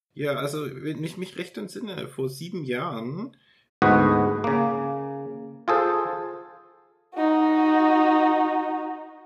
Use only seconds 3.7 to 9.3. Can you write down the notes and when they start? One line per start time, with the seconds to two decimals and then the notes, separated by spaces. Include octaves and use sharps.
3.82 D2 G#2 B3 F#4 B4 D#5
4.44 C#3 A#3
5.68 F4 G#4 A4 C5
7.15 D#4 F#4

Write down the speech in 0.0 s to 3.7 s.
Ja, also wenn ich mich recht entsinne, vor sieben Jahren